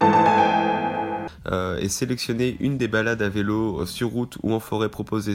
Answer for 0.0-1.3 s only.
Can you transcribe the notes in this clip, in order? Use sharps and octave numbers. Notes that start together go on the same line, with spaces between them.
G#2 E3 A3 A5
A5
G#5
G5